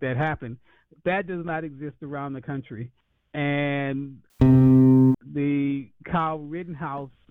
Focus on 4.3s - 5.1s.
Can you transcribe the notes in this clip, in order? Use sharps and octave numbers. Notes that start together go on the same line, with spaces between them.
C3